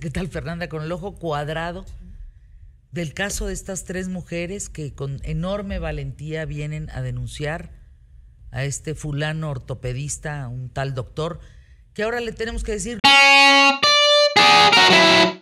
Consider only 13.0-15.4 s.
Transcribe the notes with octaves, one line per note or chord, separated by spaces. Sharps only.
C#4
D5
G#4 D5
F#4 A#4
F#3 E4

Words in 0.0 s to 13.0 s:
qué tal Fernanda, con el ojo cuadrado del caso de estas tres mujeres que con enorme valentía vienen a denunciar a este fulano ortopedista, un tal doctor, que ahora le tenemos que decir